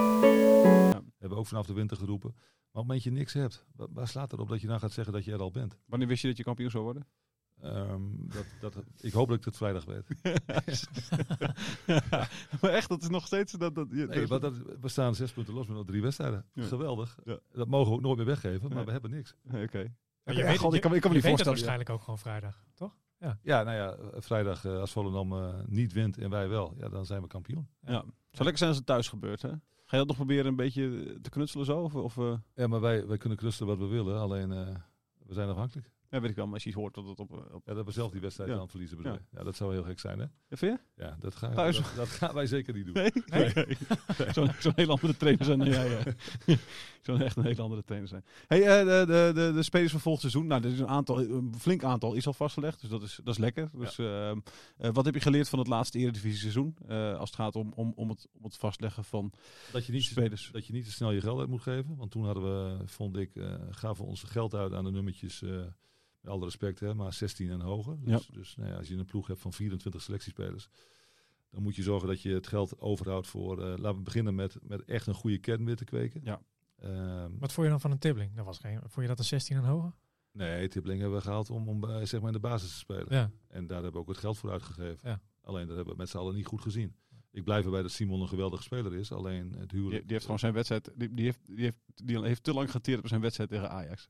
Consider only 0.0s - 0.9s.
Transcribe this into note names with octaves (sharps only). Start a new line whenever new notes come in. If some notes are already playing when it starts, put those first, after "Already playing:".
Already playing: A3 B4 D5
C#4 A4 C#5
F#3 G#4 B4